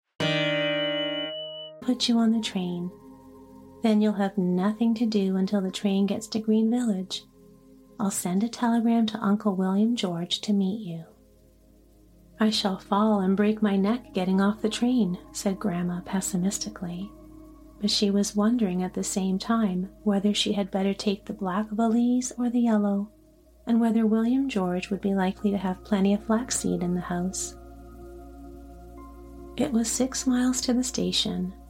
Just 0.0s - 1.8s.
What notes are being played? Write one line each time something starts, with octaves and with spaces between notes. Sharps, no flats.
D#3 D4 D5 F#7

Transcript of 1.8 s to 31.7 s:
put you on the train. Then you'll have nothing to do until the train gets to Green Village. I'll send a telegram to Uncle William George to meet you. I shall fall and break my neck getting off the train, said Grandma pessimistically but she was wondering at the same time whether she had better take the black valise or the yellow, and whether William George would be likely to have plenty of flaxseed in the house. It was six miles to the station,